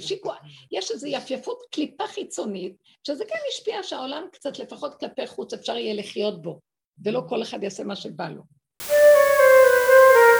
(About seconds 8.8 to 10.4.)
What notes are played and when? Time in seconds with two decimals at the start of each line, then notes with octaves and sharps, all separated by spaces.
8.90 D5
9.15 C#5
9.39 C5
9.64 B4
9.89 C5
10.14 A#4